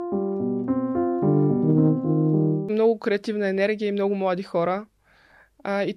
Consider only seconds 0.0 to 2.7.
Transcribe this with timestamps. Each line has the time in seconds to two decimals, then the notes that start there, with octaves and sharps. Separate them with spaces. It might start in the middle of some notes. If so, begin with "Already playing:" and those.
Already playing: F4
0.12 G3
0.40 B2
0.68 C4
0.95 F4
1.22 D3 G3
1.49 B2
1.63 D#3
1.77 C4
2.04 D#3 F4
2.33 G3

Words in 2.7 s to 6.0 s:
много креативна енергия и много млади хора. А, и